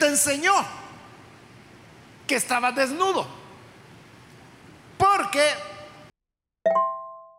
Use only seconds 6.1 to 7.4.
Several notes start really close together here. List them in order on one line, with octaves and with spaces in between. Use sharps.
E5 G5 C6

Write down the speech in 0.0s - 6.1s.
te enseñó que estaba desnudo? Porque